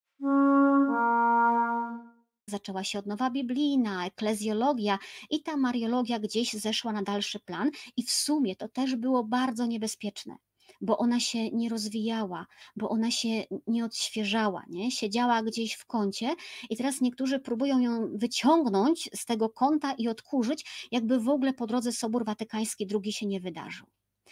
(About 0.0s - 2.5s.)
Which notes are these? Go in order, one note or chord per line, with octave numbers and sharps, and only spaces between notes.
C#4
A#3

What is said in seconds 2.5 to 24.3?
Zaczęła się odnowa biblijna, eklezjologia i ta mariologia gdzieś zeszła na dalszy plan i w sumie to też było bardzo niebezpieczne bo ona się nie rozwijała, bo ona się nie odświeżała, nie? siedziała gdzieś w kącie i teraz niektórzy próbują ją wyciągnąć z tego kąta i odkurzyć, jakby w ogóle po drodze Sobór Watykański II się nie wydarzył.